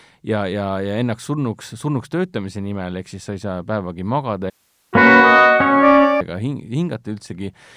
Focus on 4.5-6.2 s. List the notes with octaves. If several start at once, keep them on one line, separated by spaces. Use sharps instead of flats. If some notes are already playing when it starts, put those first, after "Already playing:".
A#3 C#4 F#4 B4
D#5
C#4 C#5
D5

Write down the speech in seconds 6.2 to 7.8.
ega hing-, hingata üldsegi,